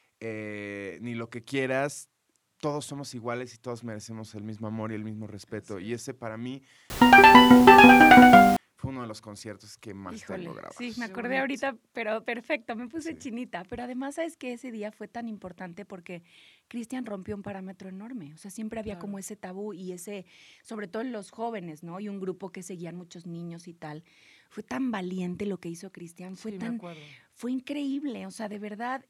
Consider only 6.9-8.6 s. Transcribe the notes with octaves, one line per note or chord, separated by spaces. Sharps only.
B3 A#5
G5
G4
A5
B3 B5
B3
G4 A5
G#5
B3
G5
D#4 G5
F#5
B3
F#5
G3 F5